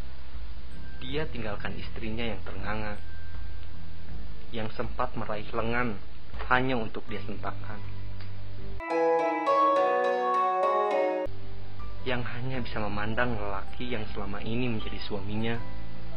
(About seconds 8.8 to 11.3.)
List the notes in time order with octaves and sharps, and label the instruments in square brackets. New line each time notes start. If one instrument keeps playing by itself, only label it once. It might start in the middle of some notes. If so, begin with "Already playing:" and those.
Already playing: [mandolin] E4
[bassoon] E3 [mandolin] G#5
[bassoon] D#3 [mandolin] E4
[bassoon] D#3 [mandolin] C#5
[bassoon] F#3 [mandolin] B3
[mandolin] C#5
F#4
[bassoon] G#3 [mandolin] F#4
[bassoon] F#3 [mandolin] D#4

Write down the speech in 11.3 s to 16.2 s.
Yang hanya bisa memandang lelaki yang selama ini menjadi suaminya,